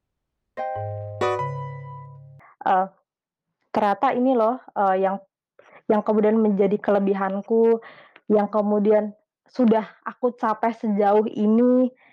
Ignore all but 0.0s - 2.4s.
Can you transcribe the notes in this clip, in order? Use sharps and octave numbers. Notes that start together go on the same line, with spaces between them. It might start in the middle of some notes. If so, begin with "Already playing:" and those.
C5 D#5 G5 A#6
G#2
F#4 B4 D5 D#6
C#3 B5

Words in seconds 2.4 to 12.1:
eee, ternyata ini loh, eee, yang yang kemudian menjadi kelebihanku, yang kemudian sudah aku capai sejauh ini,